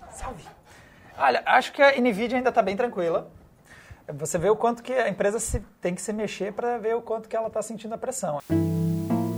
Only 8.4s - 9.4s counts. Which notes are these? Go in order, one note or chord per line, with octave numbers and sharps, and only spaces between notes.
G2 E3 A3 E4
A2 F3 A#3 E4